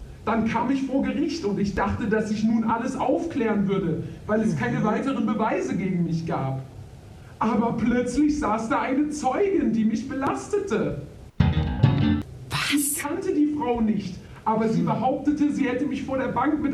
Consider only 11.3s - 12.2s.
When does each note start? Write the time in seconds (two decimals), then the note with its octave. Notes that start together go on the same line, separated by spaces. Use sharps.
11.40 E2 C#3 G#3
11.52 D#2 D#3
11.67 B1
11.83 G#2 C#3 E3 F#3
12.00 F2 A3 D4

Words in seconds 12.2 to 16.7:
Was? Ich kannte die Frau nicht, aber sie behauptete, sie hätte mich vor der Bank mit